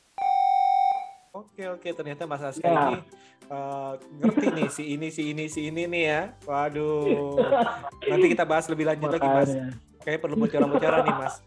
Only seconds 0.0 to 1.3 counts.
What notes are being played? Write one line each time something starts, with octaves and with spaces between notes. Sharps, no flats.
F#5 G5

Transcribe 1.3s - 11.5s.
Oke oke, ternyata Mas Aska Ya. ini eh, ngerti nih si ini si ini si ini nih ya. Waduh, nanti kita bahas lebih lanjut lagi Mas. makanya Kayaknya perlu bocoran-bocoran nih Mas.